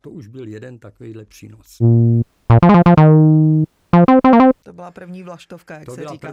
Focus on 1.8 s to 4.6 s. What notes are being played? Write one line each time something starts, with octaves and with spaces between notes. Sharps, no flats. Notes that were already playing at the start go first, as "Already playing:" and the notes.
Already playing: A#2
A#2
F3
G#3
F3
F3
D#3
F3
C4
C4
A#3
C4